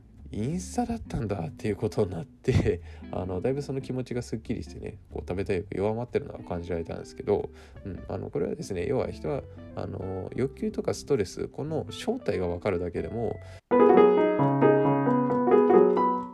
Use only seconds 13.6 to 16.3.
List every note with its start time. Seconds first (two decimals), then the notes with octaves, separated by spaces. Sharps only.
13.71 B3 B4
13.80 G#4
13.89 F#4
13.94 F#3 G#4
14.17 D#4
14.39 C#3
14.62 D#4 G#4
14.85 C#3
15.06 B3
15.30 B3
15.47 F#4
15.51 B3 G#4
15.70 F#4
15.74 F#3 G#4
15.96 B3 B5